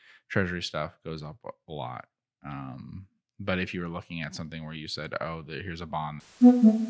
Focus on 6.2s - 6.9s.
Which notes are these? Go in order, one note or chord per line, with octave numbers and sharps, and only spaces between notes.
B3
A3